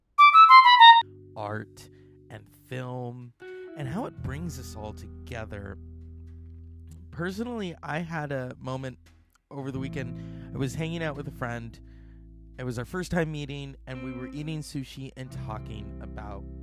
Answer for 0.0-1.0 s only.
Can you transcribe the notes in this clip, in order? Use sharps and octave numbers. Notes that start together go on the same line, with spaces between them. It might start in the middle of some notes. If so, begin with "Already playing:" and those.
D6
E6
C6
B5
A#5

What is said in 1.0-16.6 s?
art, and film, and how it brings us all together. Personally, I had a moment over the weekend. I was hanging out with a friend. It was our first time meeting, and we were eating sushi and talking about